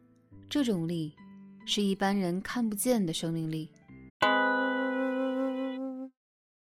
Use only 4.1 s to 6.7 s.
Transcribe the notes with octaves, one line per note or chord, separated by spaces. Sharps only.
G#3 C4 B4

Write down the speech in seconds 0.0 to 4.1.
这种力是一般人看不见的生命力，